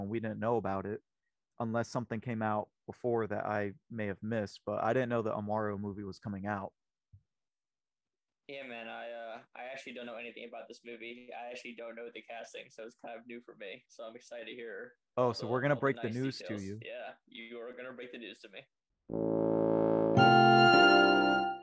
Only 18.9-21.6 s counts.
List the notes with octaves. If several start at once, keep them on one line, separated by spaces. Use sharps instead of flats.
A1
C3 A3 F4 G5 F6
C2 D4 G4 A#4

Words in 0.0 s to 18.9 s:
and we didn't know about it unless something came out before that I may have missed. But I didn't know that a Mario movie was coming out. Yeah, man. I uh, I actually don't know anything about this movie. I actually don't know the casting, so it's kind of new for me. So I'm excited to hear. Oh, so the- we're gonna break the nice news details. to you. Yeah, you are gonna break the news to me.